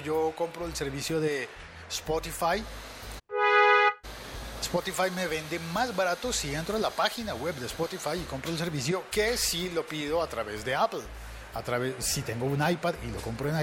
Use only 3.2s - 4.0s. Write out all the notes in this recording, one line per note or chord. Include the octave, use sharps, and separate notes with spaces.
G#4 B4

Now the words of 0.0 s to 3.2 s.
yo compro el servicio de Spotify,